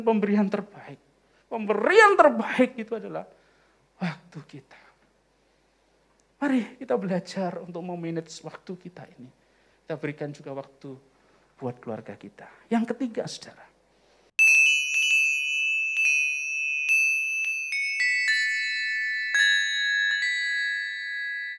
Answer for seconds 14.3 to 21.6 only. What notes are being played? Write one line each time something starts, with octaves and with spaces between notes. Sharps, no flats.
E7
D#7
E7
F#7
E7
F#7
E7
E7
D#7
E7
E7
C#7
B6
A6
G#6
A6
A6
B6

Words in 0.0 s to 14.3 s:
pemberian terbaik. Pemberian terbaik itu adalah waktu kita. Mari kita belajar untuk memanage waktu kita ini. Kita berikan juga waktu buat keluarga kita. Yang ketiga, saudara.